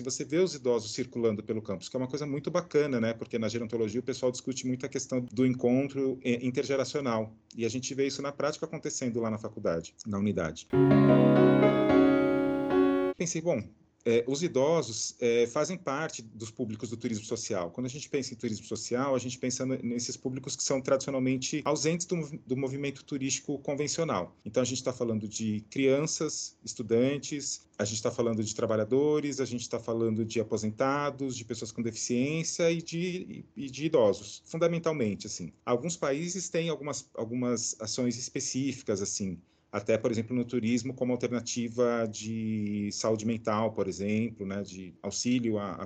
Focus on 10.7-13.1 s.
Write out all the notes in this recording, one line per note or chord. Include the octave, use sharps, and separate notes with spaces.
C#3 F#3
G#3 C#4
B3 D#4
C#4 F#4
D#4 G#4
C#4 F#4
C#4 F#4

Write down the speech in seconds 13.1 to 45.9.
Pensei, bom, é, os idosos é, fazem parte dos públicos do turismo social. Quando a gente pensa em turismo social, a gente pensa nesses públicos que são tradicionalmente ausentes do, do movimento turístico convencional. Então, a gente está falando de crianças, estudantes, a gente está falando de trabalhadores, a gente está falando de aposentados, de pessoas com deficiência e de, e de idosos, fundamentalmente, assim. Alguns países têm algumas, algumas ações específicas, assim, até, por exemplo, no turismo como alternativa de saúde mental, por exemplo, né, de auxílio à, à,